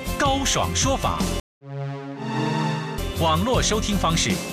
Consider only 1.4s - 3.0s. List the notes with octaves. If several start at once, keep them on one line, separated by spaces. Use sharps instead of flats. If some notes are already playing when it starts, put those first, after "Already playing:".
C#3
C3 D#3 A3 A5 A#5